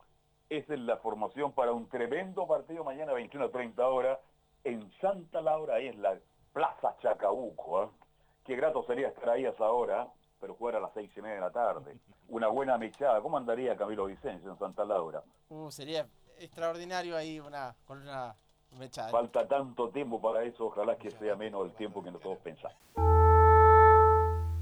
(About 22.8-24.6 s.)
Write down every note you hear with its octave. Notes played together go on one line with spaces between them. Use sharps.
E2 A4